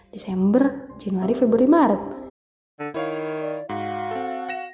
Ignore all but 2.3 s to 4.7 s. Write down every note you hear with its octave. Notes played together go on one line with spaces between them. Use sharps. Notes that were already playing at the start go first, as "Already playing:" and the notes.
D3
D#3 E4 C#5 F5
D5
G#2 F#4 F5
C4 A4
F#5 A#6 E7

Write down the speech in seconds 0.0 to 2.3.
Desember Januari Februari Maret.